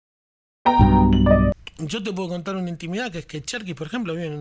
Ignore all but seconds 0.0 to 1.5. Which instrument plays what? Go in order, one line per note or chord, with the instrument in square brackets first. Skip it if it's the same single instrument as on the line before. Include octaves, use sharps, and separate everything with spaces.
[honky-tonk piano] B3 G5 A#5
[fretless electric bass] B1 G2 B2
[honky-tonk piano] F#7
D5 D#5